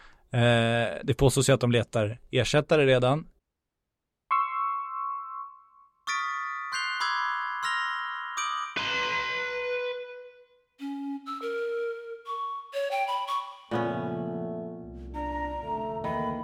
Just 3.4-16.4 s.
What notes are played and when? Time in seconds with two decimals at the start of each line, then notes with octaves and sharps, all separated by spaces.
4.31 C6 C#6 E6
6.07 C#6 D#6 F6 A6 B6 D7
6.72 C6 F#6 G6 C7 F7 G7
7.00 B5 C6 D6 E6 G6 G#6
7.63 C6 E6 F6 A#6 F7 G7
8.37 D6 D#6 G6 D7 F#7
8.78 B4 C6
10.80 C#4
11.26 E6
11.42 A#4
12.27 C#6
12.74 C#5
12.91 G5
13.07 B5
13.27 C#6
13.71 F#2 A#2 C#3 F3 A3 B3 C#4
14.80 C2
15.14 D4 A#5
15.64 F1 F2 D3 A3
16.04 D2 D#3 E3 A#3 B5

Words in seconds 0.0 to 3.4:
Eh, det påstås ju att de letar ersättare redan.